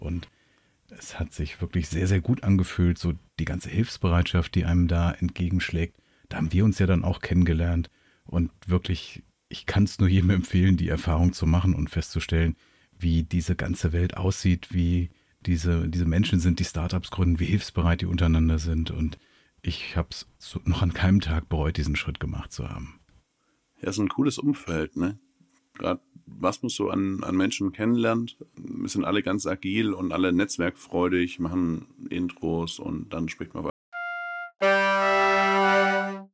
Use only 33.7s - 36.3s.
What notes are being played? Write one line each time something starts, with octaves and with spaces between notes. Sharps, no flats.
F5
G3 G5
E5
F#5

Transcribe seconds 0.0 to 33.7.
Und es hat sich wirklich sehr, sehr gut angefühlt, so die ganze Hilfsbereitschaft, die einem da entgegenschlägt. Da haben wir uns ja dann auch kennengelernt und wirklich, ich kann es nur jedem empfehlen, die Erfahrung zu machen und festzustellen, wie diese ganze Welt aussieht, wie diese, diese Menschen sind, die Startups gründen, wie hilfsbereit die untereinander sind. Und ich habe es noch an keinem Tag bereut, diesen Schritt gemacht zu haben. Ja, ist ein cooles Umfeld, ne? Gerade was man so an, an Menschen kennenlernt. Wir sind alle ganz agil und alle netzwerkfreudig, machen Intros und dann spricht man auf